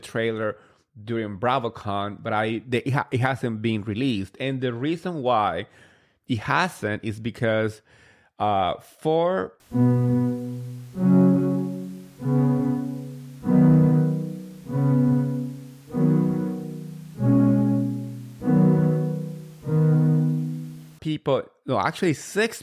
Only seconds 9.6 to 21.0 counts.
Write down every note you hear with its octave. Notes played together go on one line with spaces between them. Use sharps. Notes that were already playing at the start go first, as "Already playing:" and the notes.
B2 B3
C#3 F#3 C#4
C#3 B3
D#3 F#3 B3
C#3 B3
D#3 F#3 B3
B2 G#3 C#4
D#3 F#3 B3
D#3 B3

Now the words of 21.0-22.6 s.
people, no, actually six